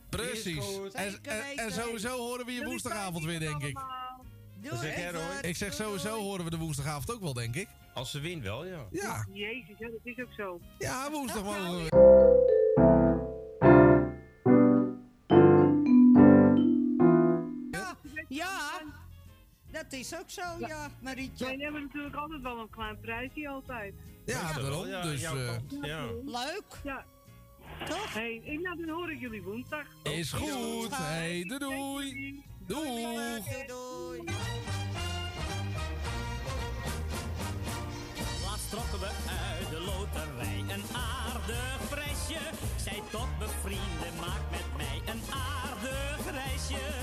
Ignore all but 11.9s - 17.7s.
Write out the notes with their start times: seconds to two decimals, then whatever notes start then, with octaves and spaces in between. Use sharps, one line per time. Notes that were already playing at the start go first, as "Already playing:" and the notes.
11.92 C2 C3 G3 C5
12.20 B4
12.49 A4
12.77 C2 C3 E3 B3
13.61 D2 C3 G3 D4 F4
14.46 B2 G3 B3 D4
15.30 G2 D3 F3 C4 E4 F4
15.58 D4
15.86 B3
16.15 G2 D3 G3 C4 D4
16.57 E4
17.00 E3 B3 F4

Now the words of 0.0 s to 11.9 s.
Precies. En, en, sowieso horen we je woensdagavond weer, denk ik. Doe Dat zeg jij, even. Roy. Ik zeg sowieso horen we de woensdagavond ook wel, denk ik. Als ze wint wel, ja. Ja, Jezus, ja, dat is ook zo. ja woensdag mogen we Nou, weer.